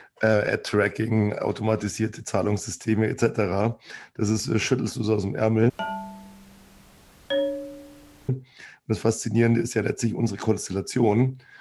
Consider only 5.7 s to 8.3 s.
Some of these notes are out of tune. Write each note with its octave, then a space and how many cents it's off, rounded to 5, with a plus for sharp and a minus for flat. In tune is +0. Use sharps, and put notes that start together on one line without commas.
G3 +0 A5 +0
D4 +0 C#5 +0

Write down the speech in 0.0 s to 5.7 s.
äh, Ad-Tracking, automatisierte Zahlungssysteme etc. Das ist, äh, schüttelst du so aus dem Ärmel.